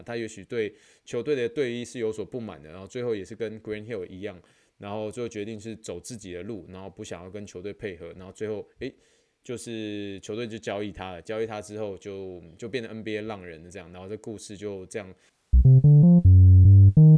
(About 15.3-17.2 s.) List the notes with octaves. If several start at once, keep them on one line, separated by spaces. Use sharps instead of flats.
B1
C3
D3
F3
F#2
G2
D#3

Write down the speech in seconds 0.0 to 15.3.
他也许对 球队的队医是有所不满的，然后最后也是跟 Green Hill 一样，然后最后决定是走自己的路，然后不想要跟球队配合，然后最后诶。就是球队就交易他了，交易他之后就就变成 NBA 浪人了这样，然后这故事就这样